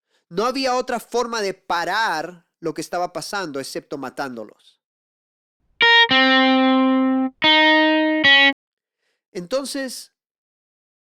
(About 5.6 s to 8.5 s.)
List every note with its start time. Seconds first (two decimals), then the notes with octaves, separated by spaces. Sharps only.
5.82 A#4
6.11 C4
7.44 D#4
8.25 C#4